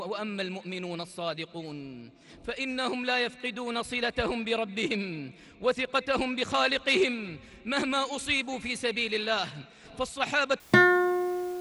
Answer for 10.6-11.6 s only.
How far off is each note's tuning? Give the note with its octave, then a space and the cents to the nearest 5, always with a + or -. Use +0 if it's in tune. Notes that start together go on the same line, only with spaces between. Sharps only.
F4 +45